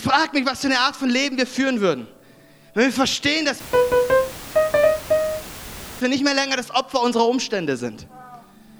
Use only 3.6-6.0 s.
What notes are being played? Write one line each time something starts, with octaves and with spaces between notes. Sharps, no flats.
B4
B4
C5
D#5
D5
D#5
D#5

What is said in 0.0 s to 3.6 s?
frage mich, was für eine Art von Leben wir führen würden, wenn wir verstehen, dass